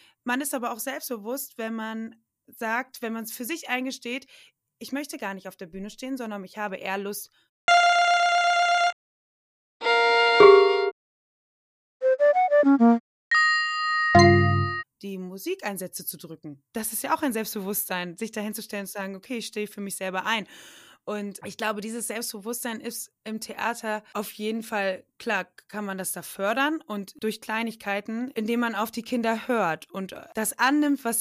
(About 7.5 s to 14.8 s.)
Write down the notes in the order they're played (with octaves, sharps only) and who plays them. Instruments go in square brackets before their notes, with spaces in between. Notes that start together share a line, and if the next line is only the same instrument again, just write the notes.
[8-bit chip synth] F5
[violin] A#4 F5
[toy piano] G4 G#4
[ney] C5
D5
F#5
D5
C#4
A#3
[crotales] D#6 A#6
[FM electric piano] G2 C#3 [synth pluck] F4 C7